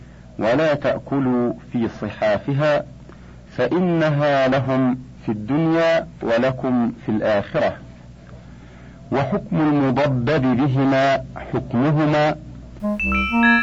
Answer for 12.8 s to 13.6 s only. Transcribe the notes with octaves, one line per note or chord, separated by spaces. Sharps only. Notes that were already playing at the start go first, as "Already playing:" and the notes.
G#3
C2 E7
E6 D7
A#3
G#6 A6